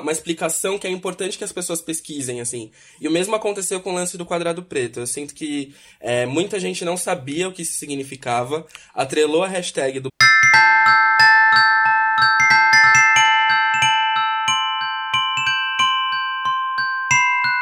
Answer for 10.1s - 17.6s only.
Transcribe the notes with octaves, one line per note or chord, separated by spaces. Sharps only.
E6 G6 A6 C7
C7
A5 G6 B6
E6 G6
A5 A6
E6 G6
A5
E6 G6
C7
A5 G6 B6
A6 C7
E6 G6
C7 E7
A5 D7 F#7
E6 G6
E7
A5 D7 F#7
E6 G6
C6 D7 F#7
G6
C6 D7 F#7
E7
G6 D7 F#7
C6 D7 F#7
G6
C6
G6
B5 C7 E7
F#6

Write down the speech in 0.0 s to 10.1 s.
uma explicação que é importante que as pessoas pesquisem, assim. E o mesmo aconteceu com o lance do quadrado preto. Eu sinto que é, muita gente não sabia o que isso significava, atrelou a hashtag do